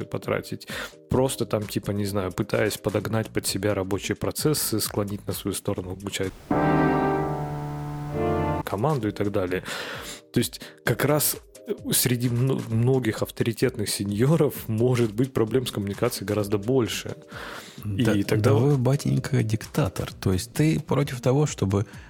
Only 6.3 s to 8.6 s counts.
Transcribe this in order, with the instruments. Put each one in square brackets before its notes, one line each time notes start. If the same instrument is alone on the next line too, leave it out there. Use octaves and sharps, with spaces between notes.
[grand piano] D2 D3 [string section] D#3 G3 C4 D#4 G4
[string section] F2 D#3 A3 D4 F4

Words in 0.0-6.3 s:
потратить. Просто там, типа, не знаю, пытаясь подогнать под себя рабочие процессы, склонить на свою сторону, обучая